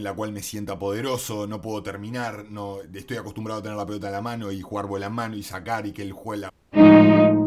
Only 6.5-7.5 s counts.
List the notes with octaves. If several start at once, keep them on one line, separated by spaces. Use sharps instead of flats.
A2 F3 G#3 D#4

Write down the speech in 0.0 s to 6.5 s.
la cual me sienta poderoso, no puedo terminar, no estoy acostumbrado a tener la pelota en la mano y jugar bola en mano y sacar y que el jue- la